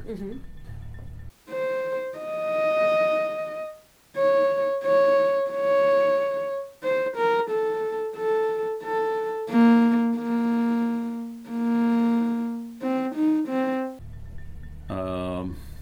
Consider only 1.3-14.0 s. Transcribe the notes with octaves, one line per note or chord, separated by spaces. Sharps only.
C5
D#5
C#5
C#5
C#5
C5
A#4
A4
A4
A4
A#3
A#3
A#3
C4
D#4
C4